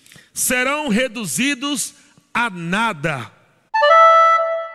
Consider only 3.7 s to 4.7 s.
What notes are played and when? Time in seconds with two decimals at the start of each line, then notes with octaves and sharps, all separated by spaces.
3.75 A5
3.82 D5
3.90 E5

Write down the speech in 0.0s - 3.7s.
Serão reduzidos a nada,